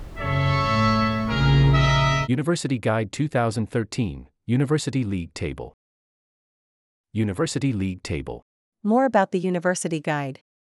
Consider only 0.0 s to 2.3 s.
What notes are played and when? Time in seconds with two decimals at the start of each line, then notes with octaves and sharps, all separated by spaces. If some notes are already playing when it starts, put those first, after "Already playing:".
0.18 F#2 C#3 A4 C#5 E5
0.63 A2 A3
1.28 A#1 C#3 G#4 A#4
1.73 A#4 D#5 E5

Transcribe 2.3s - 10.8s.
University Guide 2013, University League Table. University League Table. More about the University Guide.